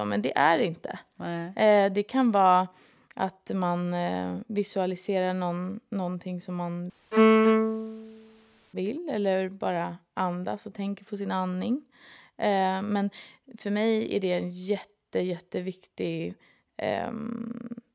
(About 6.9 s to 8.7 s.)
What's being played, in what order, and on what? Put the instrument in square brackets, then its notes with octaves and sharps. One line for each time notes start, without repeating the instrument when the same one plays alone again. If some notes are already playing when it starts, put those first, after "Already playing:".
[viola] A3